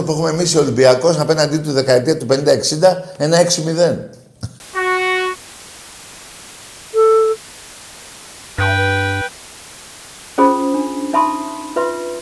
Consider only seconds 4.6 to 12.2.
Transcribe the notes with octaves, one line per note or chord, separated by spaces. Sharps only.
F#4
A4
G2 B4 G5
C#4 F4 G#4 C5 B5 D#6
D4
D#4 E5 A5 B5 C6 D#6
F4 B4 E5 C6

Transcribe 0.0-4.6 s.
που έχουμε εμείς οι Ολυμπιακός απέναντί του δεκαετία του 50-60, ένα 6-0.